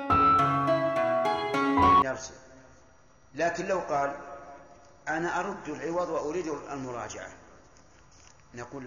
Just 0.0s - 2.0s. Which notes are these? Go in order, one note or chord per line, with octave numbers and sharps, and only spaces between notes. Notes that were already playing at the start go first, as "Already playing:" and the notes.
Already playing: C#4
E3 E6
C#3
E4
B2
G#4
C#4
B5
F#3 C#6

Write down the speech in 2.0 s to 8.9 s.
يرسل لكن لو قال أنا أرد العوض وأريد المراجعة. نقول